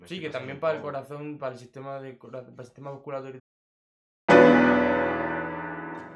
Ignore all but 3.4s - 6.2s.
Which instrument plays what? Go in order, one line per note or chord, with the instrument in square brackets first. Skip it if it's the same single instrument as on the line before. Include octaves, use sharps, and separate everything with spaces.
[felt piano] B1 E2 B3 D4 B4 C#5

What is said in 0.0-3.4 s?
Sí, que también para el corazón, para el sistema de para el sistema musculator y